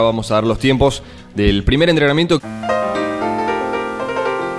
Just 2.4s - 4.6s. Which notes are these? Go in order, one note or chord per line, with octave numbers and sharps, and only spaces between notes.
A2
F5
C5 D#5
G3
D#4 G4
A2 F4 A4
A4
G4 A#4
C4
G4 A#4
C3 C5
A#4
A4 C5
G4 A#4
F3 G4